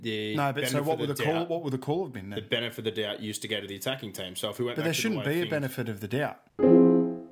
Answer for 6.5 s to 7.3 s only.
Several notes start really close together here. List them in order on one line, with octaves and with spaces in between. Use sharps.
G#4 C4 F3 E4 F4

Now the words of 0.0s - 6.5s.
The No, but so what would the call? What would the call have been then? the benefit of the doubt used to go to the attacking team. So if we went, But there shouldn't way be a things- benefit of the doubt.